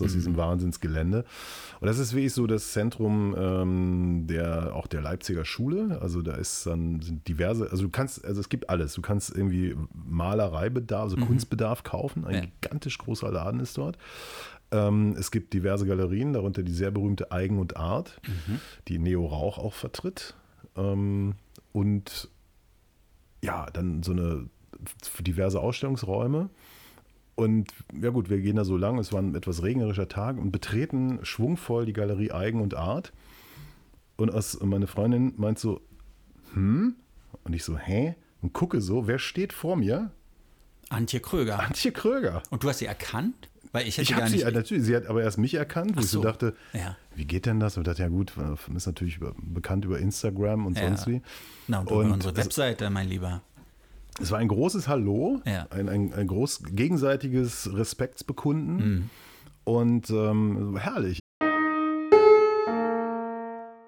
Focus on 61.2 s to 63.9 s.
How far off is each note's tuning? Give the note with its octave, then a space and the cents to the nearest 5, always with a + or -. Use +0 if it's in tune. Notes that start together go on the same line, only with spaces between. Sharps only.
D#4 +0
A4 -45
A#3 -30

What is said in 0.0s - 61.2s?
aus Mhm. diesem Wahnsinnsgelände. Und das ist wirklich so das Zentrum ähm, der, auch der Leipziger Schule. Also da ist dann sind diverse, also du kannst, also es gibt alles. Du kannst irgendwie Malereibedarf, also Kunstbedarf kaufen. Ein. Ja. gigantisch großer Laden ist dort. Ähm, es gibt diverse Galerien, darunter die sehr berühmte Eigen und Art, Mhm. die Neo Rauch auch vertritt. Ähm, und ja, dann so eine diverse Ausstellungsräume. Und ja gut, wir gehen da so lang, es war ein etwas regnerischer Tag und betreten schwungvoll die Galerie Eigen und Art. Und aus, meine Freundin meint so, hm? Und ich so, hä? Und gucke so, wer steht vor mir? Antje Kröger. Antje Kröger. Und du hast sie erkannt? Weil ich hätte Ich gar sie, nicht. äh, natürlich, sie hat aber erst mich erkannt, wo Ach ich so so, dachte, ja. wie geht denn das? Und ich dachte, ja gut, ist natürlich über, bekannt über Instagram und Ja. sonst wie. Na, und, Und über unsere Webseite, mein Lieber. Es war ein großes Hallo, Ja. ein, ein, ein groß gegenseitiges Respektsbekunden Mhm. und ähm, herrlich.